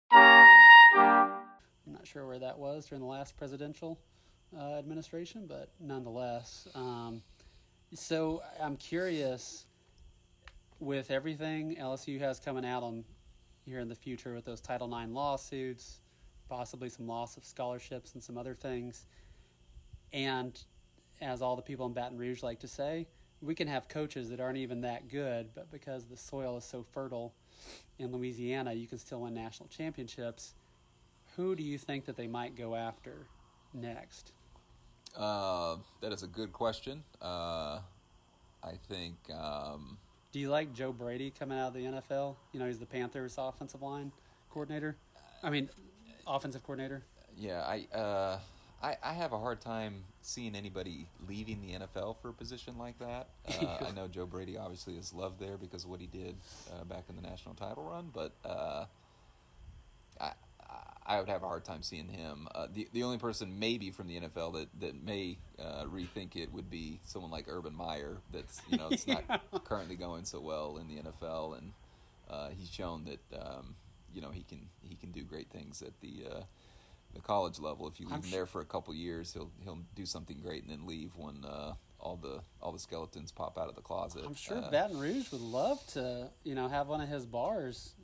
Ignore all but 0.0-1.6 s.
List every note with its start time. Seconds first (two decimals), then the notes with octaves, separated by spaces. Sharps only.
0.12 A#3 C#4 G4 A#5
0.94 G3 A#3 D4 G4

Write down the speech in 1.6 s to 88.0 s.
I'm not sure where that was during the last presidential uh, administration, but nonetheless. Um, so I'm curious with everything LSU has coming out on here in the future with those Title IX lawsuits, possibly some loss of scholarships and some other things. And as all the people in Baton Rouge like to say, we can have coaches that aren't even that good, but because the soil is so fertile in Louisiana, you can still win national championships. Who do you think that they might go after next? Uh, that is a good question. Uh, I think. Um, do you like Joe Brady coming out of the NFL? You know, he's the Panthers' offensive line coordinator. I mean, offensive coordinator. Yeah, I. Uh, I, I have a hard time seeing anybody leaving the NFL for a position like that. Uh. I know Joe Brady obviously is loved there because of what he did uh, back in the national title run, but uh, I I would have a hard time seeing him. Uh, the the only person maybe from the NFL that that may uh, rethink it would be someone like Urban Meyer. That's you know it's yeah. not currently going so well in the NFL, and uh, he's shown that um, you know he can he can do great things at the the college level. If you leave I'm him there for a couple years, he'll he'll do something great and then leave when uh, all the all the skeletons pop out of the closet. I'm sure uh, Baton Rouge would love to you know have one of his bars